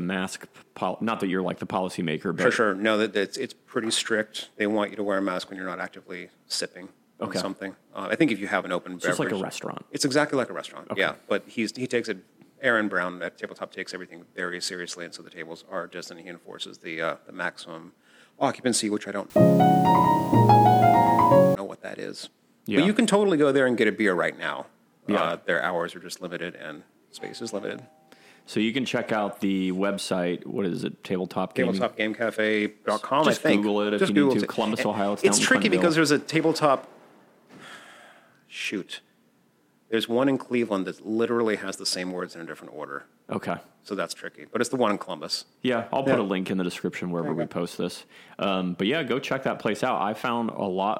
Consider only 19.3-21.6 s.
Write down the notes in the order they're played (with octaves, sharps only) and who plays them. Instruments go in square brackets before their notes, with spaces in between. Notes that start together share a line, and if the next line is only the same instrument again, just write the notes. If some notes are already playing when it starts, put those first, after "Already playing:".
[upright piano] C#3 F3 G#3 D#5
F#5
A#5
B5
A#5
A#2 G#3 A#5
G#5
F#5
F5
A#5
A#5
B5
C#3 F#3 C#5